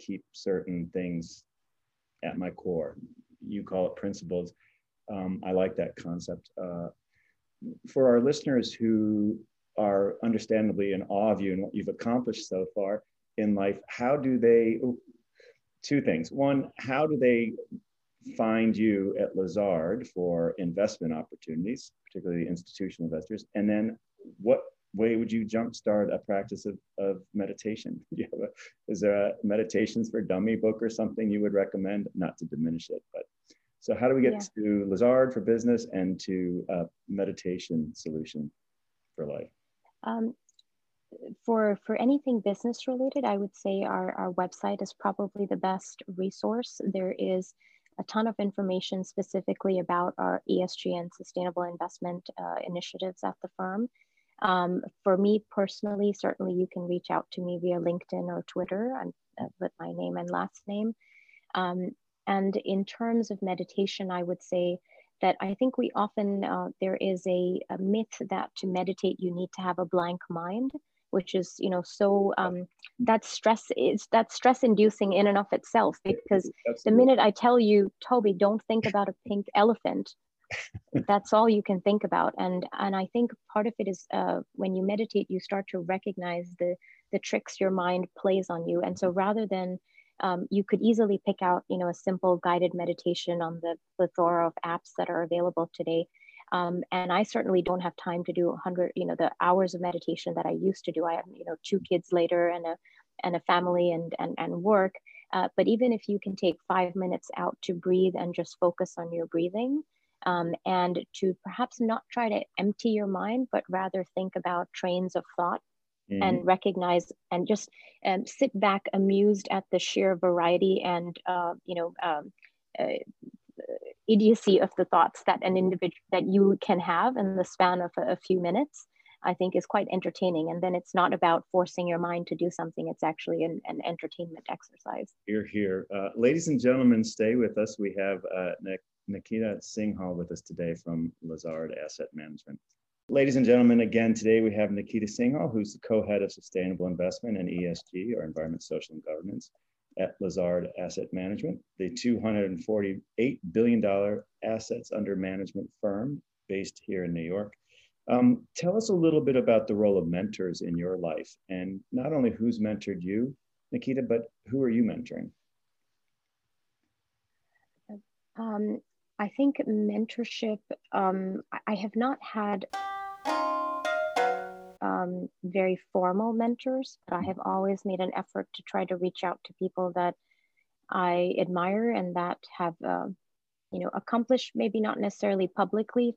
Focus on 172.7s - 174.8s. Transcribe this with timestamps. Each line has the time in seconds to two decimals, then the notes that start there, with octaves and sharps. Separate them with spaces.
172.73 G4
173.25 C#4 D#4 F4
173.85 D#5 F5
174.16 F#3 B4 F5 F#5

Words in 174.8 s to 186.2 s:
um, very formal mentors, but I have always made an effort to try to reach out to people that I admire and that have, uh, you know, accomplished maybe not necessarily publicly